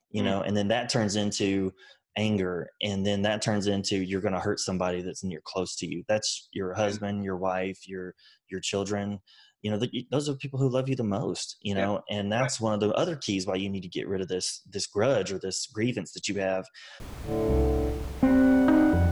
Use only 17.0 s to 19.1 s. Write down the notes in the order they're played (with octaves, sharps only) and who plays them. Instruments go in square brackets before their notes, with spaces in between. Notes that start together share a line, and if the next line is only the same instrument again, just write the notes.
[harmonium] A2 D3
[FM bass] C2
[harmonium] G3 F#5 [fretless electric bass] C4
[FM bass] D#4
F2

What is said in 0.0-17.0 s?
you mm-hmm. know, and then that turns into anger. And then that turns into, you're going to hurt somebody that's near close to you. That's your husband, your wife, your, your children, you know the, those are the people who love you the most you know yeah. and that's right. one of the other keys why you need to get rid of this this grudge or this grievance that you have